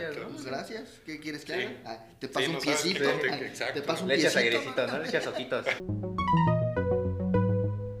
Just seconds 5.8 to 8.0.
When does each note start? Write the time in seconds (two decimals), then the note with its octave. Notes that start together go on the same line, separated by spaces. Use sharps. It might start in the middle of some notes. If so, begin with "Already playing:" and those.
Already playing: F#3
5.89 G#2
6.03 F#3
6.18 E2 C#6
6.28 B5
6.33 E3 A#5
6.47 A#2 D#5
6.62 A#2
6.76 F#2 B4
6.91 F#3
7.05 F#2
7.20 F#3
7.34 G#2 B4
7.49 G#2
7.64 G#2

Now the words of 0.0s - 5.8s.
Exacto. ¿no? Pues gracias. ¿Qué quieres que Sí. haga? Ah, te Sí, paso no un qué piecito. conte- ah, exacto. Te paso un Le echas piecito. airecito, ¿no? Le echas ojitos.